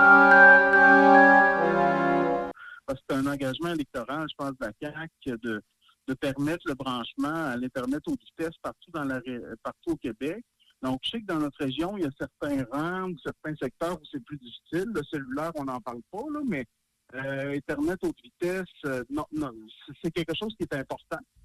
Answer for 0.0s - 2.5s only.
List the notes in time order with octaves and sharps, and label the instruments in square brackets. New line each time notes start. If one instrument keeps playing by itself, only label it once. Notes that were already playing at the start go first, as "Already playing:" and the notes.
Already playing: [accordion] G3 C#4 G4 [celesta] F6
[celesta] G6
[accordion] G3 C#4 G4 [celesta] G6
[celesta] G#6
[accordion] E3 G3 C#4 F4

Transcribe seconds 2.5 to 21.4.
parce que c'est un engagement électoral, je pense, de la CAQ, de, de permettre le branchement à l'Internet haute vitesse partout, dans la, partout au Québec. Donc, je sais que dans notre région, il y a certains rangs, certains secteurs où c'est plus difficile. Le cellulaire, on n'en parle pas, là, mais euh, Internet haute vitesse, euh, non, non, c'est quelque chose qui est important